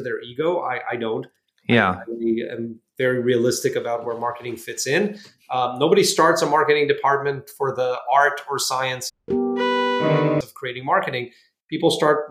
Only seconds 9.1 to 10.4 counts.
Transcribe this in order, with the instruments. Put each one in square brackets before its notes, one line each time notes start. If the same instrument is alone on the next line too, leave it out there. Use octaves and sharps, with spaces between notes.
[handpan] B3 G4 A#4
[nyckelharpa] B4
[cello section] D3 D#3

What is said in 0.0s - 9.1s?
their ego. I, I don't. Yeah, I, am very realistic about where marketing fits in. Um, nobody starts a marketing department for the art or science